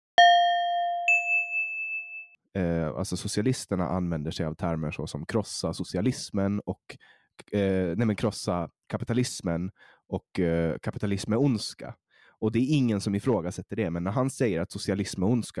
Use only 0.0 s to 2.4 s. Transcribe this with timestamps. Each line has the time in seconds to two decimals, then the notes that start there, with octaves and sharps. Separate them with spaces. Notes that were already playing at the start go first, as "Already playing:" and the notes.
0.18 F5
1.08 E7